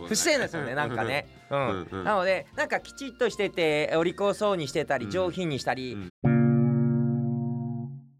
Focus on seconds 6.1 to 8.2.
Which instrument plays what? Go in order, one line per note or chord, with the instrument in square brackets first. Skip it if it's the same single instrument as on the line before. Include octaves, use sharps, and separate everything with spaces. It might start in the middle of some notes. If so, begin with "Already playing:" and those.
[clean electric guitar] A#2 [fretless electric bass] C#3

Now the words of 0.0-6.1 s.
それ不自然ですよねなんかね、うん。うんうん。なのでなんかきちっとしててお利口そうにしてたりうん。上品にしたり、うん。